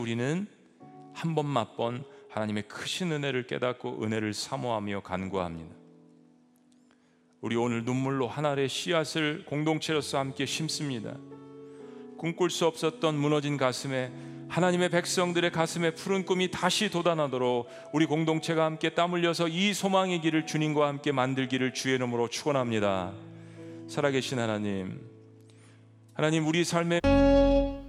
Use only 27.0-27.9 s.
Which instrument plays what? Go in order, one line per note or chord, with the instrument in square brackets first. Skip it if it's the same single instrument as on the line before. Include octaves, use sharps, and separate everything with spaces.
[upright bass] F1 [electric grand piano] C#4 [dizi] C#5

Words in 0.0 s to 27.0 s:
우리는 한번 맛본 하나님의 크신 은혜를 깨닫고 은혜를 사모하며 간구합니다. 우리 오늘 눈물로 하나의 씨앗을 공동체로서 함께 심습니다. 꿈꿀 수 없었던 무너진 가슴에 하나님의 백성들의 가슴에 푸른 꿈이 다시 돋아나도록 우리 공동체가 함께 땀 흘려서 이 소망의 길을 주님과 함께 만들기를 주의 이름으로 축원합니다. 살아계신 하나님, 하나님 우리 삶에